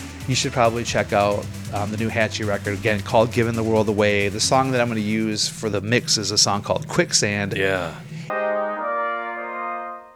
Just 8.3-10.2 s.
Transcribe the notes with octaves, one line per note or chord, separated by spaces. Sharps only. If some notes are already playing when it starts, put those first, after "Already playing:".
Already playing: G#3 D#4 G4 C5 D#5
A#3 F4 A#4 D5
C5 D#5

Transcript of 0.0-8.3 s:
you should probably check out um, the new Hatchie record again called "Giving the World Away." The song that I'm going to use for the mix is a song called "Quicksand." Yeah.